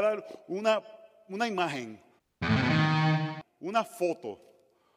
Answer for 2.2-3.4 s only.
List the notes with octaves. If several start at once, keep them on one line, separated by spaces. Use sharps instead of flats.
E2
A2
C3
B2
D#3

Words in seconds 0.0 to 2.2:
a dar una, una imagen,